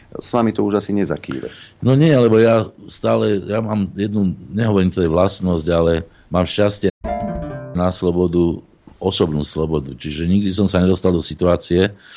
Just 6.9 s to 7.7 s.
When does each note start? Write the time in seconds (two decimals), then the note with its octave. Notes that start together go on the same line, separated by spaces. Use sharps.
7.04 G#3 E4 A4 D5 F5
7.20 G#3
7.27 F3
7.35 E3
7.42 D3
7.50 C3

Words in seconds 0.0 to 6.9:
s vami to už asi nezakýve. No nie, lebo ja stále, ja mám jednu, nehovorím to je vlastnosť, ale mám šťastie